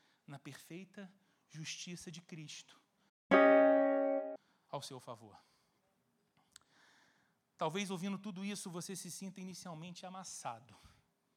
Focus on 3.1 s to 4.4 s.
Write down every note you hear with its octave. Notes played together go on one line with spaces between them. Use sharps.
C#4 G4 D#5